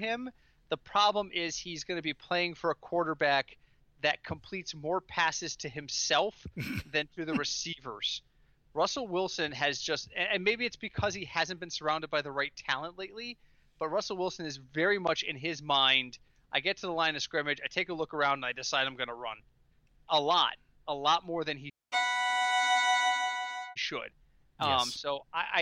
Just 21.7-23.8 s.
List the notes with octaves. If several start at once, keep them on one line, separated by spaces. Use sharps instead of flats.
F#5 B5